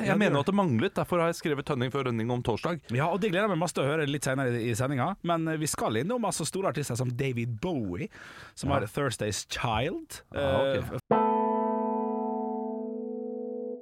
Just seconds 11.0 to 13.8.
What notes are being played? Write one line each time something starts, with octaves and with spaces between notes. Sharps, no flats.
A3 B3 A4